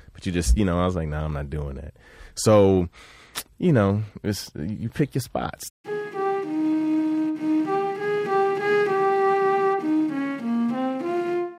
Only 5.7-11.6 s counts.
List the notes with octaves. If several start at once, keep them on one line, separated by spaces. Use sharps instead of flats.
G#4
G4
D#4
D#4
G4
G#4
G4
G#4
G4
D#4
C#4
A#3
C4
F4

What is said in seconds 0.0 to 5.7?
But you just, you know, I was like, nah, I'm not doing that. So you know, it's you pick your spots.